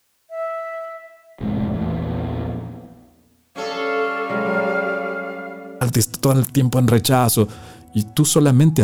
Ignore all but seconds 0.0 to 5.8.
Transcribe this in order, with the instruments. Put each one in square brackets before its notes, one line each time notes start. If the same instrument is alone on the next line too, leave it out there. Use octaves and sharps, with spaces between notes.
[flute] E5
[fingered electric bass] F1 A2 G#3
A#1 E2 E3
[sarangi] G3 [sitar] C#4 A4 [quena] F5
[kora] F#3 G#3